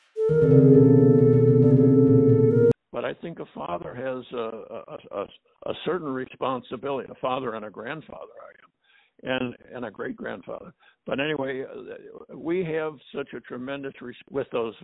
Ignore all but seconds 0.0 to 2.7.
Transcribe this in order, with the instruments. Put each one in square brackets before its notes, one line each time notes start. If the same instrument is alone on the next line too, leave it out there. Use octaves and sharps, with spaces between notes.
[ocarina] A4
[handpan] D#3 [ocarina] A#4
[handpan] C3 [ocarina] A4
[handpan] C#3
[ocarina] G#4
[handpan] B2 [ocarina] A4
[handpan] B2
B2
C3
[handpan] C#3 [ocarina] A4
[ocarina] G#4
[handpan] C3 [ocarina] A4
[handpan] A#2
A#2
[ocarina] A#4